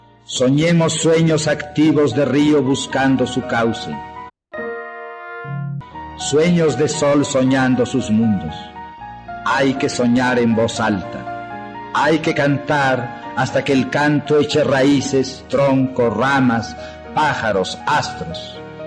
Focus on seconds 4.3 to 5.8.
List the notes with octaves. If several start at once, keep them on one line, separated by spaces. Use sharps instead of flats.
A#3 F4 D#5 A#6
C#3 F3